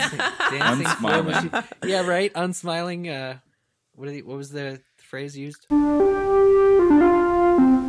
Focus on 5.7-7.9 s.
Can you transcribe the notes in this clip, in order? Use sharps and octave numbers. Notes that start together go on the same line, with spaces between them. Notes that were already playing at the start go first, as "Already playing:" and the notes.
Already playing: D4
G4
F4
D4
F4
C4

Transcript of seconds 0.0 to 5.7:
Dancing floor Unsmiling. machine. Yeah, right. Unsmiling. Uh, what, did he, what was the phrase used?